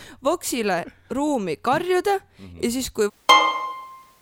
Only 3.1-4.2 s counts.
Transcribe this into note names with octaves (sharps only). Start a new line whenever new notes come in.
C6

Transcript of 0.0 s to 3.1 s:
Voxile ruumi karjuda mm -hmm. ja siis, kui